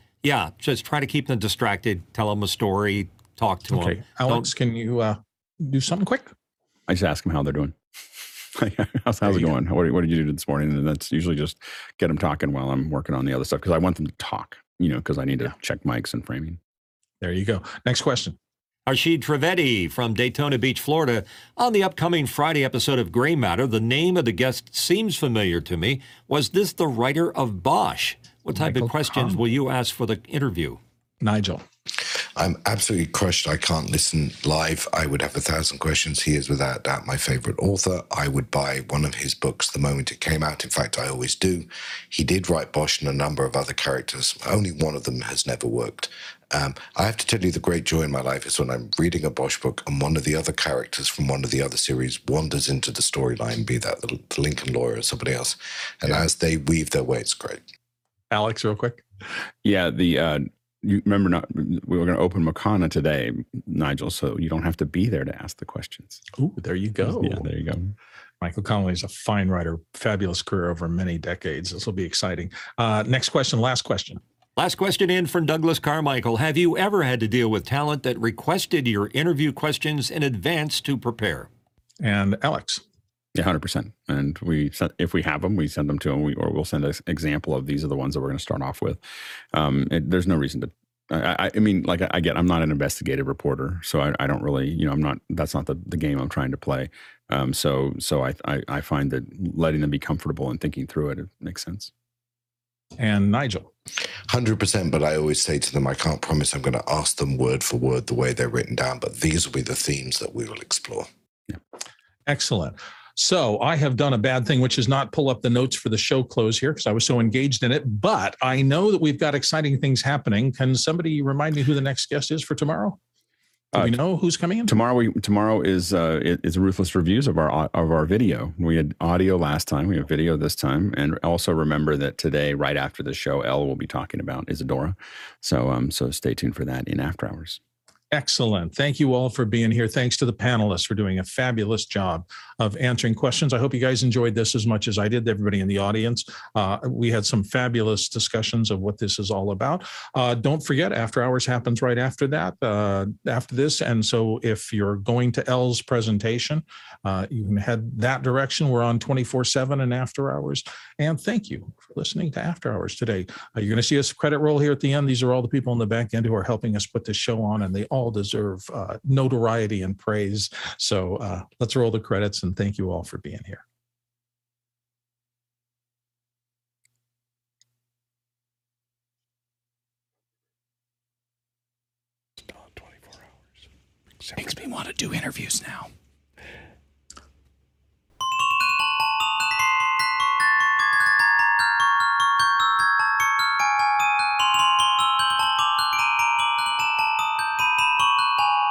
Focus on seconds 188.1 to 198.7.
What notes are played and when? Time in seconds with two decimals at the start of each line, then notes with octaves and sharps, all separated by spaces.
188.21 C6
188.32 E7
188.39 C#6 F7
188.51 E7
188.60 F#6 D#7
188.69 E7
188.79 A5 F#7
189.00 A5
189.20 D#6 F7
189.40 F#6 E7
189.51 B6
189.59 C6 C7
189.80 C6
189.99 F#6 B6
190.20 C#6
190.40 F#6 A6
190.60 C#6
190.79 D6 G#6
190.93 G#6
191.00 F#6
191.06 A6
191.19 A#5 G#6
191.39 A#5
191.59 F6 G6
191.80 C#6
192.00 F6
192.20 C#6
192.40 C#6 G6
192.60 E6
192.79 G6 G#6
192.99 A5
193.20 C#6 C#7
193.39 F6
193.60 G#5 D7
193.79 G#5
193.99 D#6 D#7
194.19 F#6
194.39 C6 F7
194.54 F7
194.59 C6 F#7
194.79 C6 G7
194.99 E6 G7
195.19 G6 F#7
195.30 G7
195.39 A5 F#7
195.59 D6 F7
195.79 F#6
195.93 D7
195.99 A#5 D#7
196.19 A#5 D7
196.39 D6 F#7
196.59 F#6
196.66 F#7
196.79 A5 E7
196.99 A5
197.19 D#6
197.39 G6
197.59 B5 D#7
197.78 B5 E7
198.00 C#6 F#7
198.19 F#6
198.38 G#5 F7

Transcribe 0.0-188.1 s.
yeah, just try to keep them distracted, tell them a story, talk to okay. them. Alex, Don't, can you uh, do something quick? I just ask them how they're doing. how's, how's it going? What, what, did you do this morning? And that's usually just get them talking while I'm working on the other stuff because I want them to talk, you know, because I need to yeah. check mics and framing. There you go. Next question. Arshid Trivedi from Daytona Beach, Florida. On the upcoming Friday episode of Gray Matter, the name of the guest seems familiar to me. Was this the writer of Bosch? What type Michael of questions will you ask for the interview? Nigel. I'm absolutely crushed. I can't listen live. I would have a thousand questions. He is without doubt my favorite author. I would buy one of his books the moment it came out. In fact, I always do. He did write Bosch and a number of other characters. Only one of them has never worked. Um, I have to tell you, the great joy in my life is when I'm reading a Bosch book and one of the other characters from one of the other series wanders into the storyline, be that the, the Lincoln lawyer or somebody else. And yeah. as they weave their way, it's great. Alex, real quick. Yeah, the uh, you remember not we were going to open Makana today, Nigel, so you don't have to be there to ask the questions. Oh, there you go. Yeah, there you go. Michael Connelly is a fine writer, fabulous career over many decades. This will be exciting. Uh, next question, last question. Last question in from Douglas Carmichael. Have you ever had to deal with talent that requested your interview questions in advance to prepare? And Alex. Yeah, hundred percent. And we, if we have them, we send them to them, we, or we'll send an example of these are the ones that we're going to start off with. Um, it, there's no reason to. I, I mean, like I get, I'm not an investigative reporter, so I, I, don't really, you know, I'm not. That's not the, the game I'm trying to play. Um, so, so I, I, I find that letting them be comfortable and thinking through it, it makes sense and Nigel. 100%, but I always say to them, I can't promise I'm going to ask them word for word the way they're written down, but these will be the themes that we will explore. Yeah. Excellent. So I have done a bad thing, which is not pull up the notes for the show close here because I was so engaged in it. But I know that we've got exciting things happening. Can somebody remind me who the next guest is for tomorrow? Do uh, we know who's coming in tomorrow? We tomorrow is uh, is ruthless reviews of our of our video. We had audio last time. We have video this time, and also remember that today, right after the show, Elle will be talking about Isadora. So um, so stay tuned for that in after hours. Excellent. Thank you all for being here. Thanks to the panelists for doing a fabulous job of answering questions. I hope you guys enjoyed this as much as I did, everybody in the audience. Uh, we had some fabulous discussions of what this is all about. Uh, don't forget, after hours happens right after that, uh, after this. And so if you're going to Elle's presentation, uh, you can head that direction. We're on 24 7 and after hours. And thank you for listening to After Hours today. Uh, you're going to see us credit roll here at the end. These are all the people in the back end who are helping us put this show on, and they all all deserve uh, notoriety and praise. So uh, let's roll the credits and thank you all for being here. Makes me want to do interviews now.